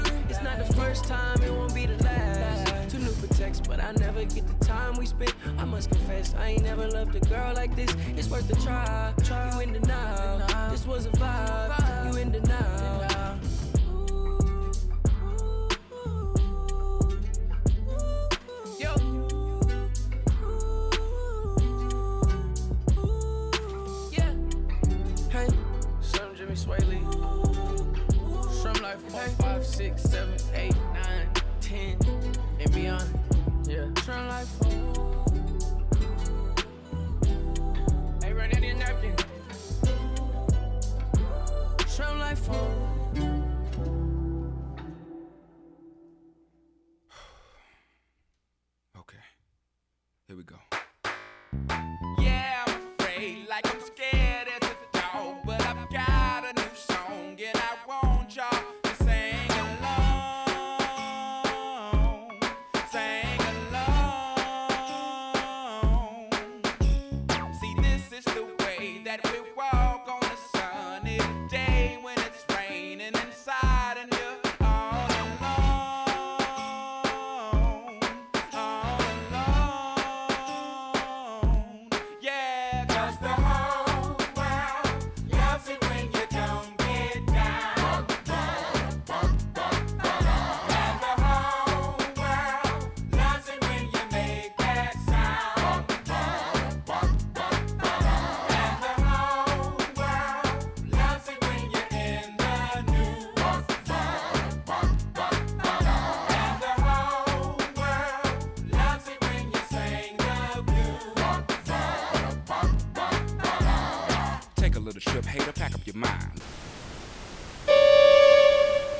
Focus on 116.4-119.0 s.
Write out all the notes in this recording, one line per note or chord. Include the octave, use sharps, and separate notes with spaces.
C#5 D5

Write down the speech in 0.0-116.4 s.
It's not the first time, it won't be the last. Two new protects, but I never get the time we spent. I must confess, I ain't never loved a girl like this. It's worth a try. You in denial. This was a vibe. You in denial. six, seven, eight, nine, ten, and beyond. Yeah. Turn life. Hey, run that in napkin. Turn life on. Okay, here we go. Yeah, I'm afraid, like I'm scared. Take a little trip, hater, pack up your mind.